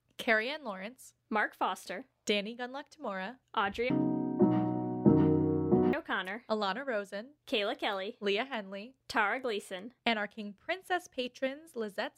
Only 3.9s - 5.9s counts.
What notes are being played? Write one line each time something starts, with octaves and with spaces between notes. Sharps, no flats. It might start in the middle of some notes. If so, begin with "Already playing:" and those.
Already playing: C#3 F#3 B3 D#4
B2 F#3 B3 D#4 F#4
F#2 D#3 F#3 D#4
F#3 B3 D#4 F#4